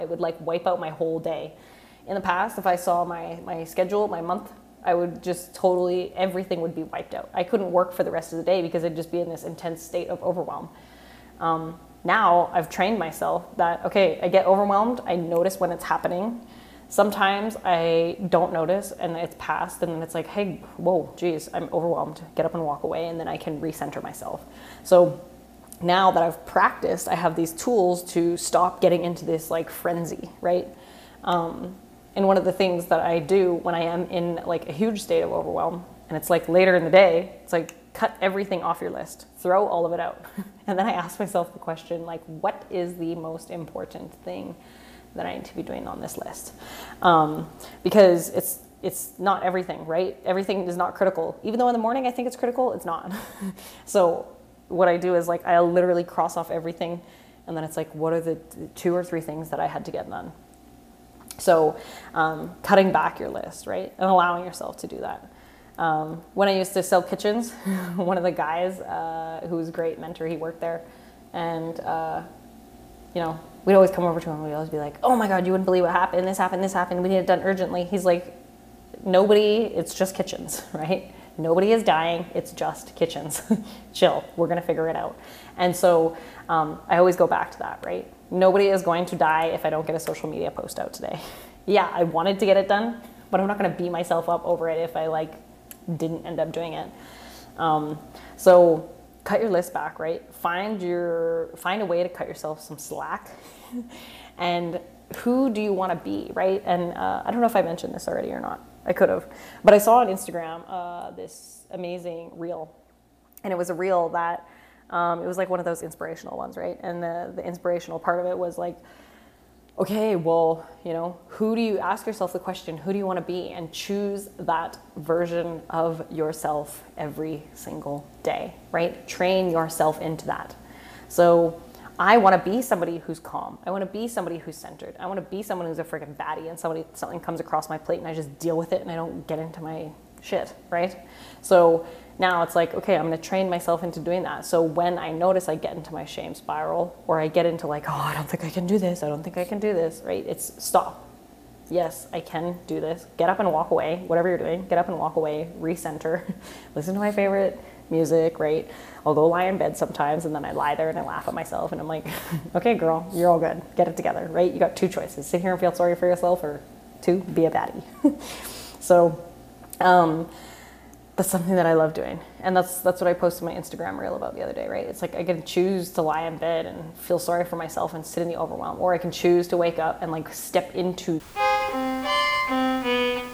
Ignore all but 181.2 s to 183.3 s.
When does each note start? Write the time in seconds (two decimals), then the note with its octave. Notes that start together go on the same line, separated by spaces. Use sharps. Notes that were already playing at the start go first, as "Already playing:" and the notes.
181.36 G#4 C5
181.71 C4
182.03 D5 C6
182.47 C4
182.83 B3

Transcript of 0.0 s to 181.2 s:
It would like wipe out my whole day. In the past, if I saw my, my schedule, my month I would just totally, everything would be wiped out. I couldn't work for the rest of the day because I'd just be in this intense state of overwhelm. Um, now I've trained myself that, okay, I get overwhelmed, I notice when it's happening. Sometimes I don't notice and it's past, and then it's like, hey, whoa, geez, I'm overwhelmed. Get up and walk away, and then I can recenter myself. So now that I've practiced, I have these tools to stop getting into this like frenzy, right? Um, and one of the things that I do when I am in like a huge state of overwhelm, and it's like later in the day, it's like cut everything off your list, throw all of it out. and then I ask myself the question like, what is the most important thing that I need to be doing on this list. Um, because it's it's not everything, right? Everything is not critical. Even though in the morning I think it's critical, it's not. so what I do is like I literally cross off everything and then it's like what are the two or three things that I had to get done. So um, cutting back your list, right? And allowing yourself to do that. Um, when I used to sell kitchens, one of the guys uh, who was a great mentor, he worked there, and uh, you know, we'd always come over to him. We'd always be like, "Oh my God, you wouldn't believe what happened! This happened! This happened! We need it done urgently." He's like, "Nobody. It's just kitchens, right? Nobody is dying. It's just kitchens. Chill. We're gonna figure it out." And so um, I always go back to that, right? Nobody is going to die if I don't get a social media post out today. yeah, I wanted to get it done, but I'm not gonna beat myself up over it if I like didn't end up doing it. Um, so cut your list back, right? Find your find a way to cut yourself some slack, and who do you want to be, right? And uh, I don't know if I mentioned this already or not. I could have, but I saw on Instagram uh, this amazing reel, and it was a reel that um, it was like one of those inspirational ones, right? And the the inspirational part of it was like okay, well, you know, who do you ask yourself the question, who do you want to be? And choose that version of yourself every single day, right? Train yourself into that. So I want to be somebody who's calm. I want to be somebody who's centered. I want to be someone who's a freaking baddie and somebody something comes across my plate and I just deal with it and I don't get into my shit, right? So now it's like, okay, I'm going to train myself into doing that. So when I notice I get into my shame spiral or I get into like, oh, I don't think I can do this, I don't think I can do this, right? It's stop. Yes, I can do this. Get up and walk away, whatever you're doing, get up and walk away, recenter, listen to my favorite music, right? I'll go lie in bed sometimes and then I lie there and I laugh at myself and I'm like, okay, girl, you're all good. Get it together, right? You got two choices sit here and feel sorry for yourself or two, be a baddie. so, um, that's something that I love doing. And that's that's what I posted my Instagram reel about the other day, right? It's like I can choose to lie in bed and feel sorry for myself and sit in the overwhelm, or I can choose to wake up and like step into